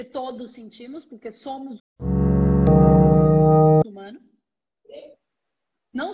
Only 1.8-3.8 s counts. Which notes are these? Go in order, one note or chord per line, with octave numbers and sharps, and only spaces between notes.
C#2 F#3
D#3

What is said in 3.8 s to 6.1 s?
humanos. Não